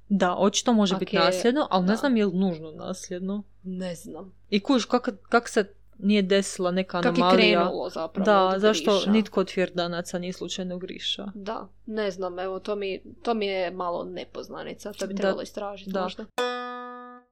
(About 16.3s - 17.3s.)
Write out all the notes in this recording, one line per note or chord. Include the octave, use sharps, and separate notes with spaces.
B3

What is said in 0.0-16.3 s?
Da, očito može Ok, biti nasljedno, ali da. ne znam je li nužno nasljedno. Ne znam. I kuš, kak, kak se nije desila neka Kak je anomalija. krenulo zapravo Da, od zašto Griša. nitko od Fjerdanaca nije slučajno Griša? Da, ne znam, evo, to mi, to mi je malo nepoznanica, to bi Da, trebalo istražiti Da, možda.